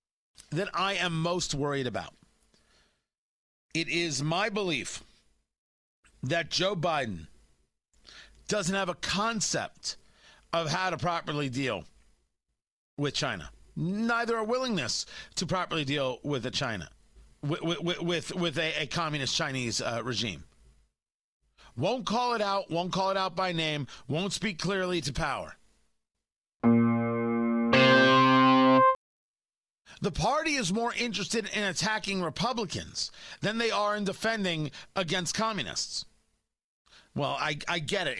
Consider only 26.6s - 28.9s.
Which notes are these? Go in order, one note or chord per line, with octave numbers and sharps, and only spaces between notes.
A#2
C3 C5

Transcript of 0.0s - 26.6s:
that I am most worried about. It is my belief that Joe Biden doesn't have a concept of how to properly deal with China. Neither a willingness to properly deal with the China, with with with, with a, a, communist Chinese uh, regime. Won't call it out. Won't call it out by name. Won't speak clearly to power.